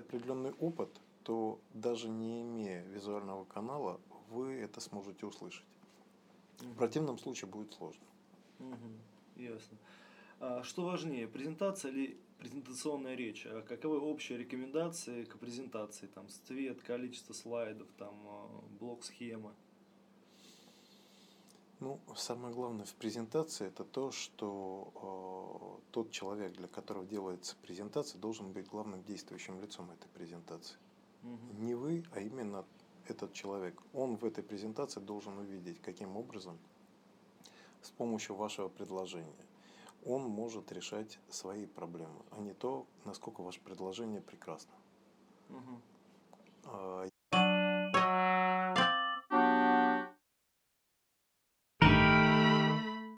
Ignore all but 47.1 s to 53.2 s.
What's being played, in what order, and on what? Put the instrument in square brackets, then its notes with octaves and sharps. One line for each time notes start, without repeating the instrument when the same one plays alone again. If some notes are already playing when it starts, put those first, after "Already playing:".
[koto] F#3 [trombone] D4 [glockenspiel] D#7 F#7
[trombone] F#3 [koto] C#5 D#5 [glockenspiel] E6
[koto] C4 F5 [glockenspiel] D6 A6 F#7
[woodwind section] F#3 B3 D4 F#4 G4
[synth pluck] A1 G2 [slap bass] D#3 [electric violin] A3 B5 [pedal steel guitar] G4 A#4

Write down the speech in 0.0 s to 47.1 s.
определенный опыт, то даже не имея визуального канала, вы это сможете услышать. В противном случае будет сложно. Угу. Ясно. А что важнее, презентация или презентационная речь? А каковы общие рекомендации к презентации? Там цвет, количество слайдов, там э, блок схемы? Ну, самое главное в презентации это то, что э, тот человек, для которого делается презентация, должен быть главным действующим лицом этой презентации. Угу. Не вы, а именно этот человек. Он в этой презентации должен увидеть, каким образом с помощью вашего предложения он может решать свои проблемы, а не то, насколько ваше предложение прекрасно. Угу. А,